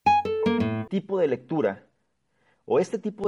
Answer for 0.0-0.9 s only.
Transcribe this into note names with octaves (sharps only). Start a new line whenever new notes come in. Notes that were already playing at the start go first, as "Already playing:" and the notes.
G#5
A4
A#3
A2